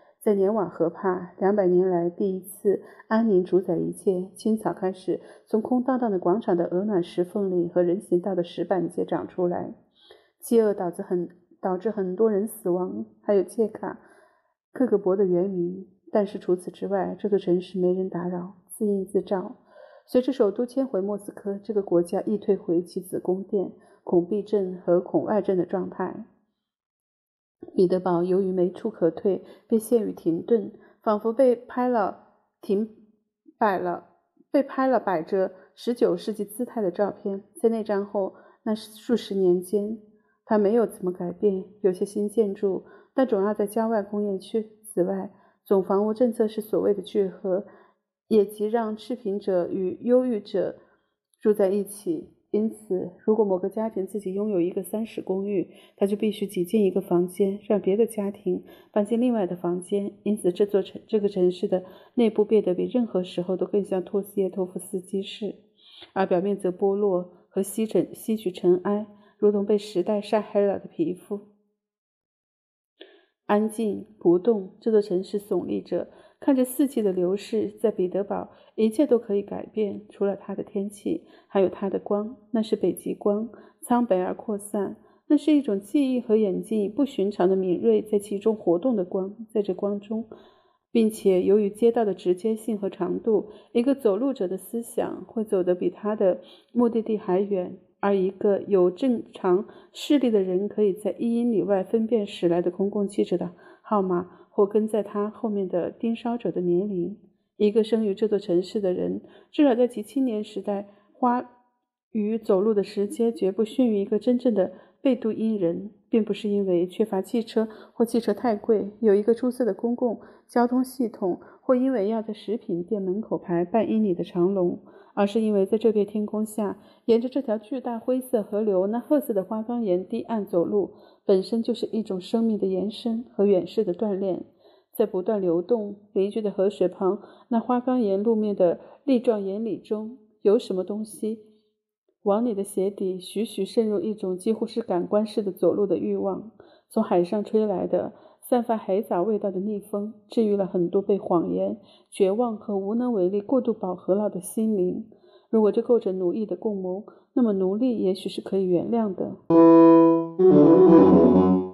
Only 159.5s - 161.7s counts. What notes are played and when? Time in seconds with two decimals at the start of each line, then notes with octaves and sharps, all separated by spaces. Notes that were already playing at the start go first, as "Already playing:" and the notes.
Already playing: E3
160.39 F#3
160.51 D3
160.63 E3
160.75 F#3
160.87 E3
160.99 F#2
161.11 E2
161.23 F#2
161.35 F#2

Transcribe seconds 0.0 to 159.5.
在年瓦河畔，两百年来第一次安宁主宰一切，青草开始从空荡荡的广场的鹅卵石缝里和人行道的石板街长出来。饥饿导致很导致很多人死亡，还有切卡克格勃的原名。但是除此之外，这座城市没人打扰，自应自照。随着首都迁回莫斯科，这个国家亦退回其子宫殿、孔壁镇和孔外镇的状态。彼得堡由于没处可退，被陷于停顿，仿佛被拍了停摆了，被拍了摆着十九世纪姿态的照片。在内战后那数十年间，它没有怎么改变，有些新建筑，但总要在郊外工业区。此外，总房屋政策是所谓的聚合。也即让赤贫者与忧郁者住在一起。因此，如果某个家庭自己拥有一个三室公寓，他就必须挤进一个房间，让别的家庭搬进另外的房间。因此，这座城这个城市的内部变得比任何时候都更像托斯耶托夫斯基式，而表面则剥落和吸尘吸取尘埃，如同被时代晒黑了的皮肤。安静不动，这座城市耸立着，看着四季的流逝。在彼得堡，一切都可以改变，除了它的天气，还有它的光。那是北极光，苍白而扩散。那是一种记忆和眼睛不寻常的敏锐在其中活动的光。在这光中，并且由于街道的直接性和长度，一个走路者的思想会走得比他的目的地还远。而一个有正常视力的人，可以在一英里外分辨驶来的公共汽车的号码，或跟在他后面的盯梢者的年龄。一个生于这座城市的人，至少在其青年时代花与走路的时间绝不逊于一个真正的贝都因人，并不是因为缺乏汽车或汽车太贵，有一个出色的公共交通系统，或因为要在食品店门口排半英里的长龙，而是因为在这片天空下，沿着这条巨大灰色河流那褐色的花岗岩堤岸走路，本身就是一种生命的延伸和远视的锻炼。在不断流动、邻居的河水旁那花岗岩路面的粒状岩里中，有什么东西？往你的鞋底徐徐渗入一种几乎是感官式的走路的欲望。从海上吹来的、散发海藻味道的逆风，治愈了很多被谎言、绝望和无能为力过度饱和了的心灵。如果这构成奴役的共谋，那么奴隶也许是可以原谅的。